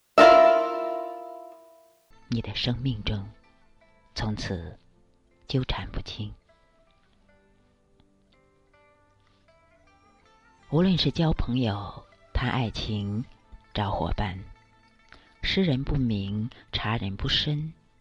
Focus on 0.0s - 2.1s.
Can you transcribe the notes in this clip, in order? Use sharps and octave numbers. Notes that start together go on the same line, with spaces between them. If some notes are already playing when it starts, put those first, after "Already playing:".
E4 F4 A#4 E5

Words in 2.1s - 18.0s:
你的生命中，从此纠缠不清。无论是交朋友、谈爱情、找伙伴，识人不明、察人不深，